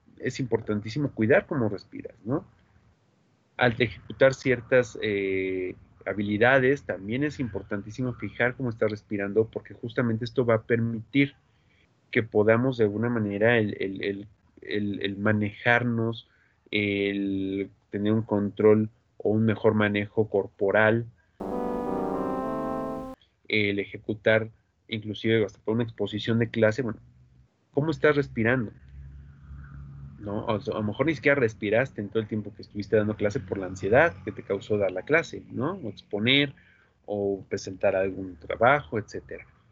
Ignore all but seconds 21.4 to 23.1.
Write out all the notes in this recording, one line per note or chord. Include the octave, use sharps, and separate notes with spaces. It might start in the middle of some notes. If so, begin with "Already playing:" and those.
Already playing: G2 F#3 A3
B3
F#2 D#3 G3
C4
D#2 D#3 A3